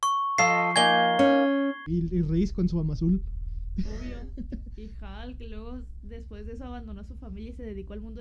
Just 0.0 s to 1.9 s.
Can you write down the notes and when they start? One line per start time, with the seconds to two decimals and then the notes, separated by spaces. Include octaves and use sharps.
0.03 C#6
0.38 F3 F4 A4 D#5 C7
0.76 A#3 D#4 G#5 G#6 G7
1.19 C#4